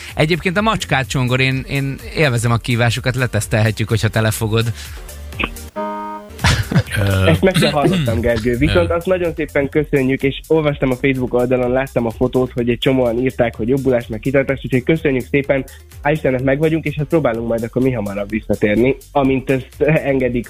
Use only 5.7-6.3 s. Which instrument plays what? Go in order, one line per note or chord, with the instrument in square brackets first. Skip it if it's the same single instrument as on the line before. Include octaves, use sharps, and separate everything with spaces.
[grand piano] G#3 [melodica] D#4